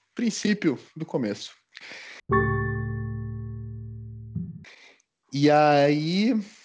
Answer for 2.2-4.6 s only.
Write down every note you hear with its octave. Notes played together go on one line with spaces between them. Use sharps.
C#2 A2 A3 G4 C#6 A6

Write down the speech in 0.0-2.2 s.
princípio, do começo.